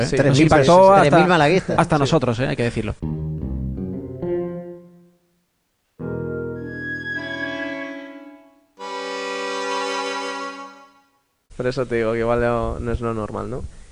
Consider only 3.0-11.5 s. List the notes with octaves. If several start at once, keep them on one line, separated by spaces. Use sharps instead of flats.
D#2
C2
F#2
C3
F3
E2 B2 G#3 A#4
D4 G#6
C#4 E4
G3 C#4 B4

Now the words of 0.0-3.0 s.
Sí, Nos 3.000 impactó personas, 3.000 hasta, Sí. nosotros, ¿eh? hay que decirlo.